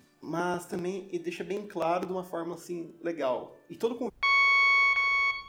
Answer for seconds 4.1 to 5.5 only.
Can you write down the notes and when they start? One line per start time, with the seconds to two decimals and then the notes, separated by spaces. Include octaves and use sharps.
4.23 C#6
4.96 C#6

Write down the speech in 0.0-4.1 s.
mas também deixa bem claro de uma forma assim legal. E toda